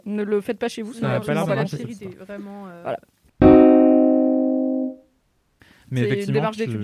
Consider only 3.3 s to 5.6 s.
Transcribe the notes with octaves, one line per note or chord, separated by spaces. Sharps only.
C4 D#4 F#4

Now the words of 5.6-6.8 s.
Mais effectivement, tu,